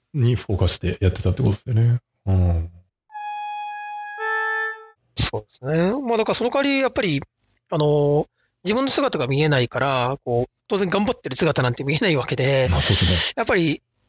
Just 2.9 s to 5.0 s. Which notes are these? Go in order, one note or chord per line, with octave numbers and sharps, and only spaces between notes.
G#5
A4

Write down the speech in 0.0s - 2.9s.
にフォーカスしてやってたってことですよね。うん。